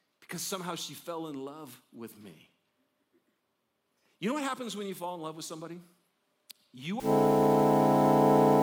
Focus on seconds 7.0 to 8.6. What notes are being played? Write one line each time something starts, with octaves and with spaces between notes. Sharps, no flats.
D3 G#3 C4 E4 A4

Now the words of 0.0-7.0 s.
because somehow she fell in love with me. You know what happens when you fall in love with somebody? You